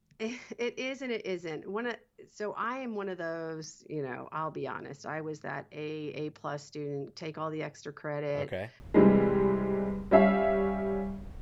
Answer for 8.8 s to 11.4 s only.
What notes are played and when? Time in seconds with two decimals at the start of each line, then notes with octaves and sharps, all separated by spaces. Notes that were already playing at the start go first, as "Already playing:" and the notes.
8.94 C3 E3 G3 G#3
10.11 G3 C#4 E5 F5